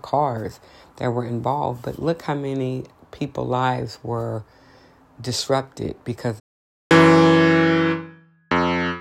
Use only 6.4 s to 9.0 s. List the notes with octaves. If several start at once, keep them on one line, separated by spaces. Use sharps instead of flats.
F#2 E3
F2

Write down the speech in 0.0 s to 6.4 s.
cars that were involved. But look how many people' lives were disrupted because